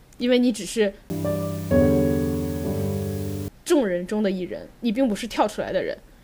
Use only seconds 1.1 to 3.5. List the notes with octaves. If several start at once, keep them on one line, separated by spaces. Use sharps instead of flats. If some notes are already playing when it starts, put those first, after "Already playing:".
Already playing: G2 E3 G3
D5
E2 D3 G3 C#5
G2 D3 G3